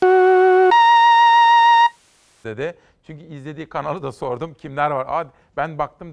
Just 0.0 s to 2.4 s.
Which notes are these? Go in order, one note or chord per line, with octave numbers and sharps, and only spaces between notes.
F#4
A#5